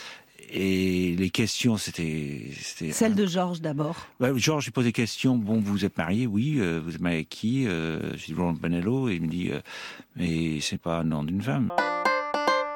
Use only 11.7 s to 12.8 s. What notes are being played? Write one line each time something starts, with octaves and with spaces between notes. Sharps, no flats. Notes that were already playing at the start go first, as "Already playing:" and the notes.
Already playing: F3
D4 B4
D4 C5
D4
C5